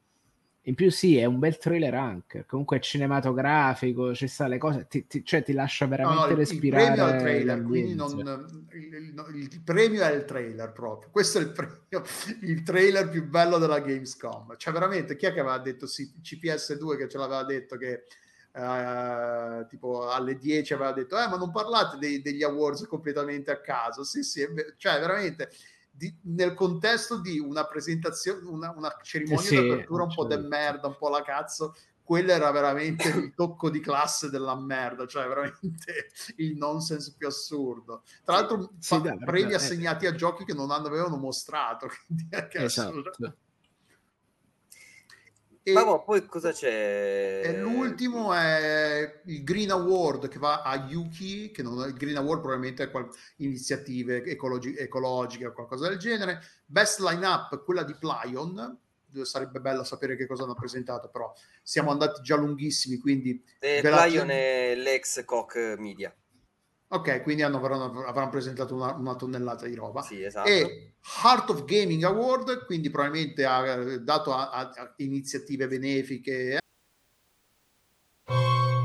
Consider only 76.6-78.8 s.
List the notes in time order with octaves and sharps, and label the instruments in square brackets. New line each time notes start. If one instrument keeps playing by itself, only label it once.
[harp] B2 [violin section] C5 C#6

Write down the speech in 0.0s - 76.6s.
in più sì, è un bel trailer anche, comunque è cinematografico, ci sta le cose, ti, ti, cioè ti lascia veramente no, respirare. Il premio al trailer, quindi non, il, il, il, premio è il trailer proprio, questo è il premio, il trailer più bello della Gamescom. Cioè veramente, chi è che aveva detto, sì, CPS2 che ce l'aveva detto che Uh, tipo alle 10 aveva detto eh ma non parlate dei, degli awards completamente a caso sì sì cioè veramente di, nel contesto di una presentazione, una, una cerimonia sì, di apertura un po' de merda, un po' la cazzo, quello era veramente il tocco di classe della merda, cioè veramente il nonsense più assurdo. Tra l'altro, sì, fa, premi eh. assegnati a giochi che non avevano mostrato. esatto. E, Ma boh, poi cosa c'è? E l'ultimo è il Green Award che va a Yuki, che non è il Green Award probabilmente è qual- iniziative ecologi- ecologiche o qualcosa del genere. Best lineup, quella di Plyon, sarebbe bello sapere che cosa hanno presentato, però siamo andati già lunghissimi, quindi... Eh, Lion e l'ex Koch Media. Ok, quindi hanno, avranno, avranno presentato una, una, tonnellata di roba. Sì, esatto. E Heart of Gaming Award, quindi probabilmente ha dato a, a, a iniziative benefiche eh,